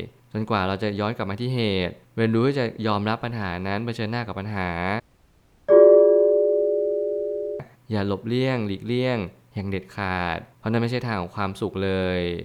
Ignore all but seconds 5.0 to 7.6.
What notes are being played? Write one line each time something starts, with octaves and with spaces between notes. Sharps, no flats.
F4 F#4 G#4 D5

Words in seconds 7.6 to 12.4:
อย่าหลบเลี่ยง หลีกเลี่ยงอย่างเด็ดขาด เพราะนั่นไม่ใช่ทางของความสุขเลย